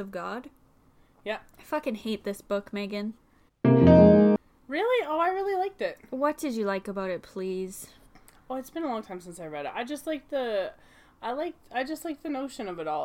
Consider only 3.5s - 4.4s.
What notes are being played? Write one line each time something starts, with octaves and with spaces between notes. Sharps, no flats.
C3 A#3
F2
D#4
G#3
G#3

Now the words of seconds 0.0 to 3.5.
of God? Yeah. I fucking hate this book, Megan.